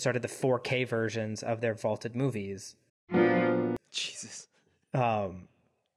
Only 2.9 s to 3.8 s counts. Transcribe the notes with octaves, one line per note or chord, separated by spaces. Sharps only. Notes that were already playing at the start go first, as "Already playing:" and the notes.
A#2 F3 F#3 B3 D4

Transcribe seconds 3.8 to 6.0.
Jesus. Um